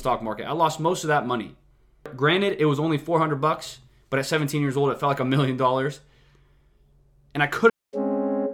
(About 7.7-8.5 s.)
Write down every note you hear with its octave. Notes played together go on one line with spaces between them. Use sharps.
G#3 C4 C#4